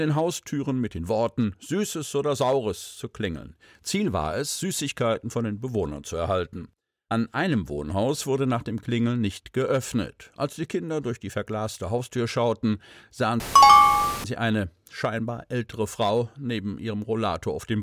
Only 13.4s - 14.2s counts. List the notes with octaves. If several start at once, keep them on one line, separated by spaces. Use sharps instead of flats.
C#6
G#5
D6